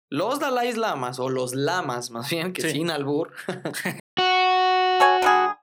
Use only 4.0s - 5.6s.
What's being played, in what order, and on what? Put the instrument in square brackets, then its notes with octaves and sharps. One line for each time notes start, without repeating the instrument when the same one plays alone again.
[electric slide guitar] F#4
[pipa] A4 C#5 G#5
D3 G3 G#4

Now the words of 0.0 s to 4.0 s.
Los Dalai Lamas, o los lamas más bien, que Sí. sin albur,